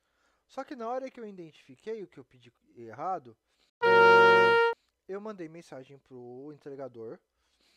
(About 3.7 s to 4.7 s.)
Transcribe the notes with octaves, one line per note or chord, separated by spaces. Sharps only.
A#2 F#3 A#4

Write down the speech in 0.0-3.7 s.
Só que na hora que eu identifiquei o que eu pedi errado,